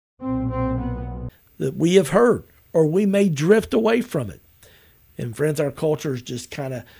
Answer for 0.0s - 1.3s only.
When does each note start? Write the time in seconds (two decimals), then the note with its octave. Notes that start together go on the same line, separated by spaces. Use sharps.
0.20 B1 A#2 C4
0.49 C4
0.79 B3